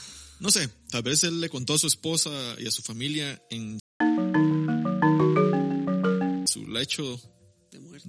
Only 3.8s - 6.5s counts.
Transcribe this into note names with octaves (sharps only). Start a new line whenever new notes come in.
A#3 D#4
F#3
D#3 D#4
D#3
A#3
F#3
D#3 D#4
D#3 F#4
F#3 G#4
C#4
C#4
F#3
F#3 A#4
C#4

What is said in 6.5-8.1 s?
su lecho De muerte.